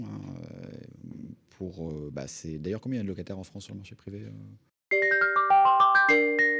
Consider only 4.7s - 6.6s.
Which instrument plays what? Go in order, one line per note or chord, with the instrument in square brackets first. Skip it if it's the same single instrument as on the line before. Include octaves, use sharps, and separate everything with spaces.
[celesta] G4 D5 C7
A#6
G6
F6
D6
G5
C6
D6
G6
D4 A#4 D5 C7
A#6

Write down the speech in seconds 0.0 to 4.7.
Hein, euh, pour, euh, bah, d'ailleurs combien il y a de locataires en France sur le marché privé